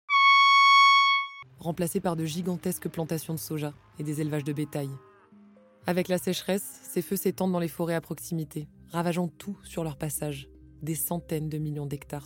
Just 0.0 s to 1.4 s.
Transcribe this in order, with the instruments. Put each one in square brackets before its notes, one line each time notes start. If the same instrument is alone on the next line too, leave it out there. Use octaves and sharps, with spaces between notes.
[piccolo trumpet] C#6